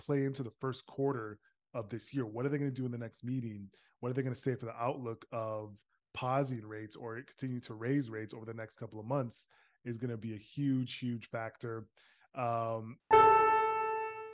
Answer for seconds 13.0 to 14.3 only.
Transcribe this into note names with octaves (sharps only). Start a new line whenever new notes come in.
A4 A5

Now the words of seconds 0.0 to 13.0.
play into the first quarter of this year. What are they going to do in the next meeting? What are they going to say for the outlook of pausing rates or continue to raise rates over the next couple of months? is going to be a huge, huge factor. Um,